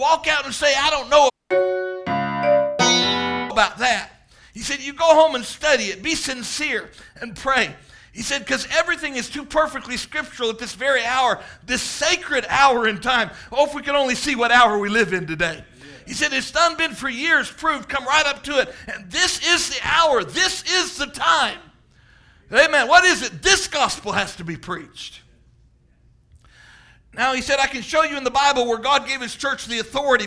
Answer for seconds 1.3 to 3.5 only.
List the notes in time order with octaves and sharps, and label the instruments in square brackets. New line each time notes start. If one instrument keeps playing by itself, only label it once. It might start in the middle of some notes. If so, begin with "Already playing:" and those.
[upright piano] F#4 [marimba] C#5
[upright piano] C#2
[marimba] D5
[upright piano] F3 A#5 [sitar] B3
[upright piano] F1